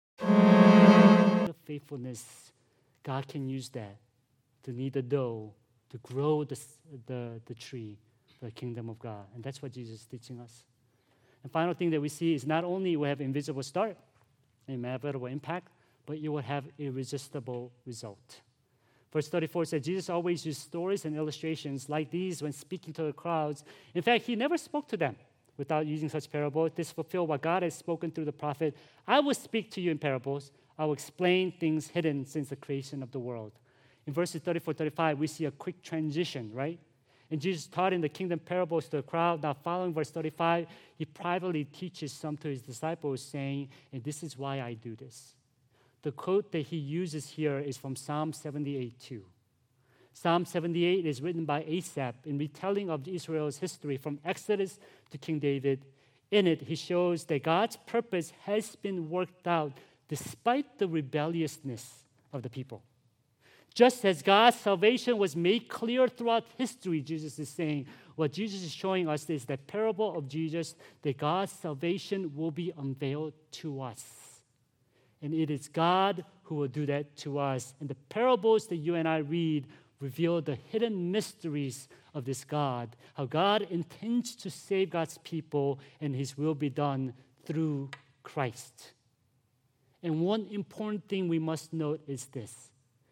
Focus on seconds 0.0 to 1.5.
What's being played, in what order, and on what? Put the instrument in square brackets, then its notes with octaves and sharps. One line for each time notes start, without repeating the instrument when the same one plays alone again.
[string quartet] F3 F#3 G#3 A3 C5 C#5